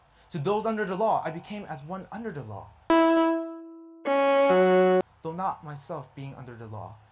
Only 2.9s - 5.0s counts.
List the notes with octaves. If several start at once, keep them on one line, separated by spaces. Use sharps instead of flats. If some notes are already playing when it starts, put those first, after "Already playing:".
Already playing: E4
C#4
F#3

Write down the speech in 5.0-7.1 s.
though not myself being under the law,